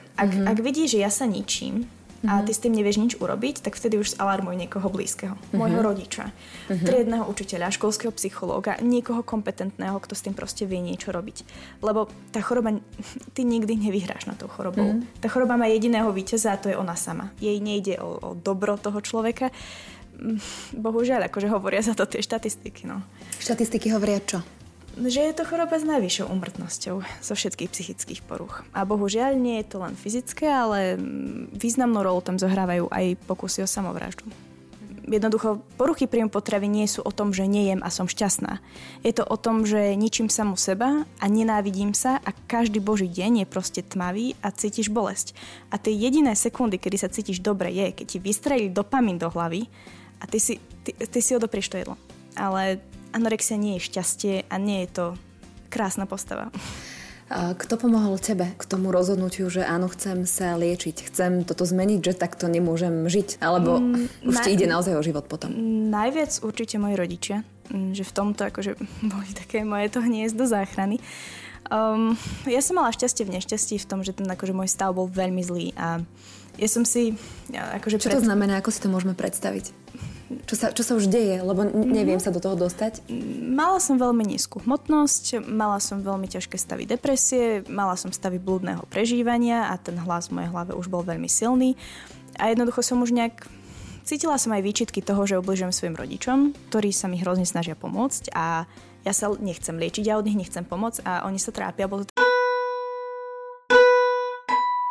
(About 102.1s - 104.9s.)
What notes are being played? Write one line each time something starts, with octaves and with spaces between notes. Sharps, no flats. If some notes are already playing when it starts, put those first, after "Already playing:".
B4
B4
B5